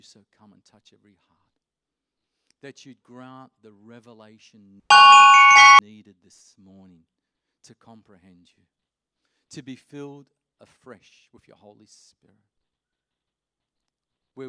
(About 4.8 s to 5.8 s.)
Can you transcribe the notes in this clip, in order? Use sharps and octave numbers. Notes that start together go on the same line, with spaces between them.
G#5 C#6 F#6 F7
D#7
C#7
C#7
G#5 C#6 F#6 B6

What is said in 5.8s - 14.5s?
needed this morning to comprehend you, to be filled afresh with your Holy Spirit. Where